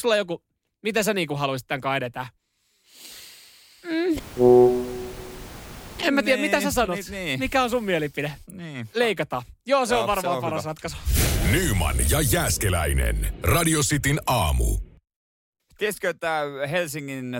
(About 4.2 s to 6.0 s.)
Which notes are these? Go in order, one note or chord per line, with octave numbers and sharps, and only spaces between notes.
B2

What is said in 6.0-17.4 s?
en mä tiedä, Niin, mitä sä sanot. niin, niin. Mikä on sun mielipide? Niin. Leikataan. Joo, se Joo, on varmaan se on paras hyvä. ratkaisu. Nyman ja Jääskeläinen. Radio Cityn aamu. Tiesitkö, että Helsingin